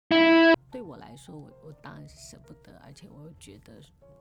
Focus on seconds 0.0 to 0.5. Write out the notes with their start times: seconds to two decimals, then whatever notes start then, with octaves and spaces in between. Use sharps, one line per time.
0.11 E4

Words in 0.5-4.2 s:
对我来说，我我当然是舍不得，而且我又觉得，